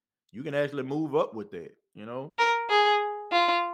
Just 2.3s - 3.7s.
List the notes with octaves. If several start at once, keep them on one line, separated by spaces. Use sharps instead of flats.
A#4
G#4
F4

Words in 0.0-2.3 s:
You can actually move up with that, you know.